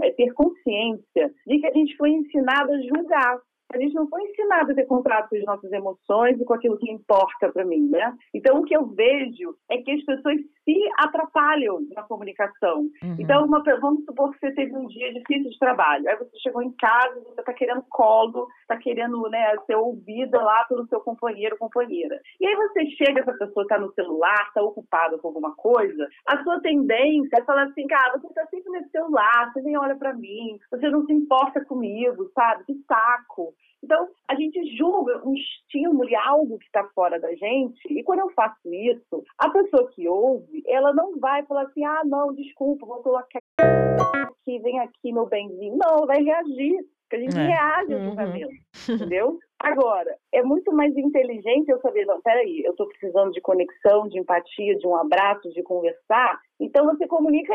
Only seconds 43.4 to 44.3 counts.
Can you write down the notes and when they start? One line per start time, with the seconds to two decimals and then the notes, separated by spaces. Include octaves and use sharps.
43.59 C2 D#4 F4 E5
43.98 C5 F#5 C#6
44.14 C#4